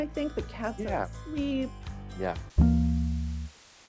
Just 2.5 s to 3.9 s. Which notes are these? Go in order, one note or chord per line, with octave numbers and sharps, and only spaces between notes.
D2 E3 A3 A#3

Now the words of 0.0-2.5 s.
I think the cats Yeah. are asleep. Yeah.